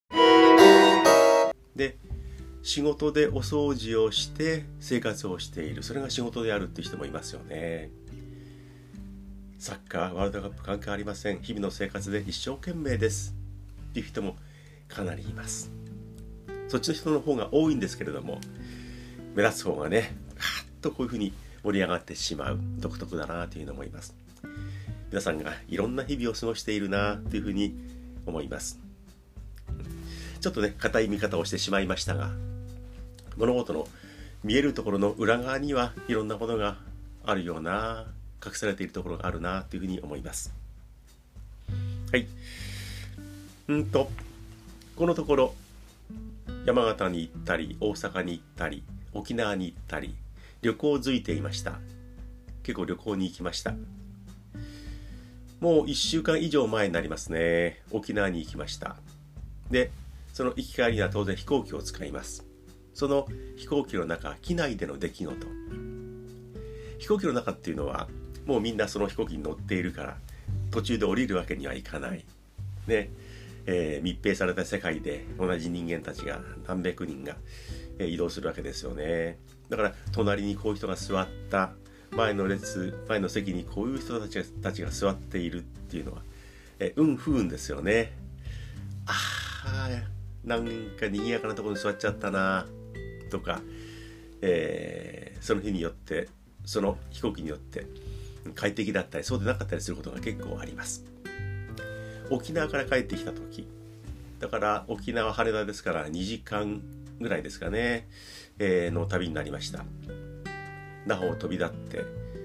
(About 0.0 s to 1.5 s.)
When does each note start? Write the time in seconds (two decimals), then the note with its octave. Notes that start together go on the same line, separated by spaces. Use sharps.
0.13 E4 F#4 A#4 B4 B5
0.58 G3 G4 F5 A#5
1.05 C#4 D#4 A#4 E5